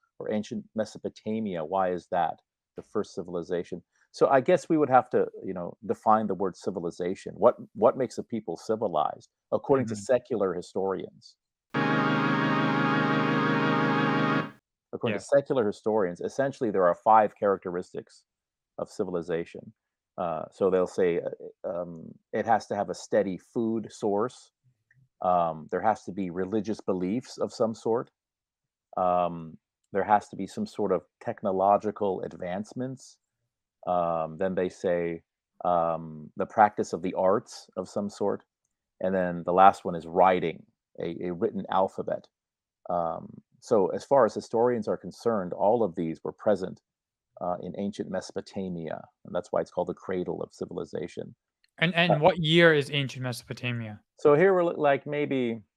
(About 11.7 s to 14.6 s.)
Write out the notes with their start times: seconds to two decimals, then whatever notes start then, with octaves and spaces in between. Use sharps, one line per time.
11.74 C3 D#3 G#3 A#3 C#4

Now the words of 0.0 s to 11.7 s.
or ancient Mesopotamia? Why is that the first civilization? So I guess we would have to, you know, define the word civilization. What what makes a people civilized according to Mhm. secular historians?